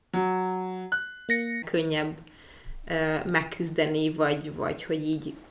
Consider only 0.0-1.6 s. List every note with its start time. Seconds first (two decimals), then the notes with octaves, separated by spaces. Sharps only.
0.13 F#3
0.92 F#6
1.29 A#3 A#6 C#7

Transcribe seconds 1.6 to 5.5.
könnyebb uh, megküzdeni, vagy, vagy hogy így